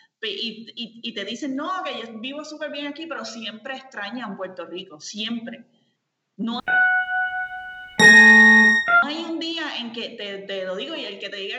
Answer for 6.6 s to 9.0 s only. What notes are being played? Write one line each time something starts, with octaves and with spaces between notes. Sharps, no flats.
F#5
A3 G#4 G#5 A#6
F5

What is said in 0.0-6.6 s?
y, te dicen, no, que yo vivo súper bien aquí, pero siempre extrañan Puerto Rico, siempre. No